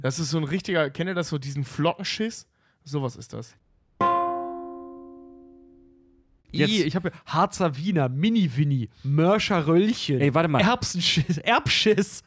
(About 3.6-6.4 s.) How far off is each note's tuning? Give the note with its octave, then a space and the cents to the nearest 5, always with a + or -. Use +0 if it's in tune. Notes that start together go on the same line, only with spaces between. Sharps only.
C#4 -45 F4 -5 B4 +0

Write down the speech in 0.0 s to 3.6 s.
Das ist so ein richtiger, kennt ihr das so, diesen Flockenschiss? Sowas ist das.